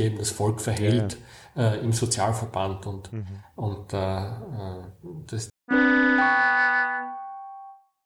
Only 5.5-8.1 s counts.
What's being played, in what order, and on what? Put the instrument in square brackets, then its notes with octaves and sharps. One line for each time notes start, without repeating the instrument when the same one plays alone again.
[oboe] B3 [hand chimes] C4 D4 B4
[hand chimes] G5 C#6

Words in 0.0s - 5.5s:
eben das Volk verhält Äh, im Sozialverband und, und äh, äh, das,